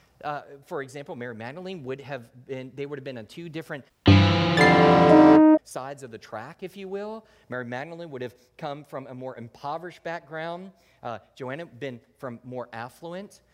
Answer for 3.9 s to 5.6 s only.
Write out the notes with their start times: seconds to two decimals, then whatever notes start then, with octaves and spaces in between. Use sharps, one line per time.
4.08 G2 E3 F3
4.57 F2 D3 G3 A6 C7
5.10 D#4